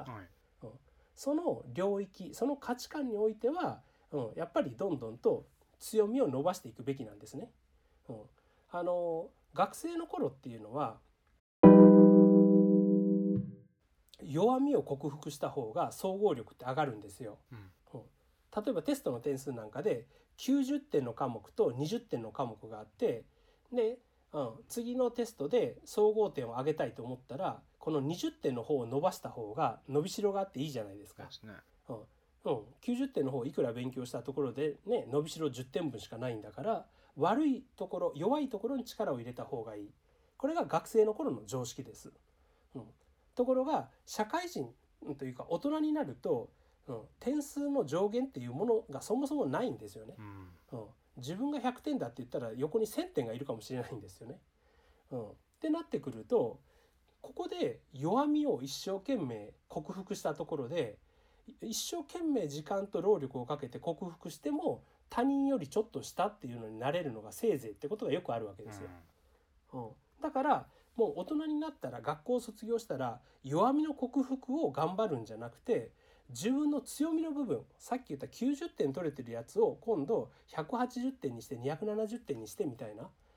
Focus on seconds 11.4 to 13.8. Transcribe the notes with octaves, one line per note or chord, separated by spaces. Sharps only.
F3 G3 D#4 G4 B4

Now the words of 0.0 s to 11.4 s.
はい、うん、その領域その価値観においては、うん、やっぱりどんどんと強みを伸ばしていくべきなんですね。うん、あの学生の頃っていうのは